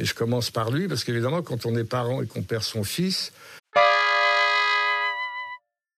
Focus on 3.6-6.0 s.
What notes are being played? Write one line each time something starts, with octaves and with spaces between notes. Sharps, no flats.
G#4 D5 F5 B5 D6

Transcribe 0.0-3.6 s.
Et je commence par lui, parce qu'évidemment, quand on est parent et qu'on perd son fils,